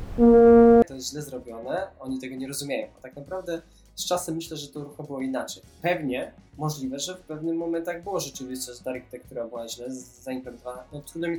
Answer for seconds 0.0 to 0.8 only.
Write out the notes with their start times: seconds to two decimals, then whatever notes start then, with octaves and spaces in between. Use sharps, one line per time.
0.20 A#3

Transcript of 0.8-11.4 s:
to jest źle zrobione, oni tego nie rozumieją. A tak naprawdę z czasem myślę, że to rucho było inaczej. Pewnie, możliwe, że w pewnym momentach było rzeczywiście, że ta architektura była źle zaimplementowana. No trudno mi